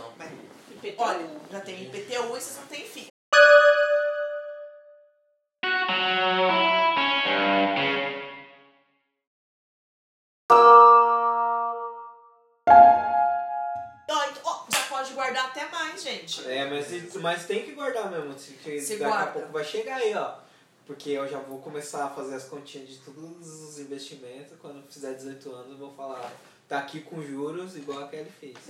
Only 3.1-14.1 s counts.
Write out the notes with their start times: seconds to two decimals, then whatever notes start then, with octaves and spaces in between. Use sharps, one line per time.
3.33 D5 D#6 F#6 G#6
5.64 F#4
5.89 F#3
6.49 E4
6.98 C#4
7.25 G2
7.77 C#3
10.50 A#3 E6
12.67 F5 G#5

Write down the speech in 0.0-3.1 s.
Mas, IPTU. olha, já tem IPTU e vocês não têm filho.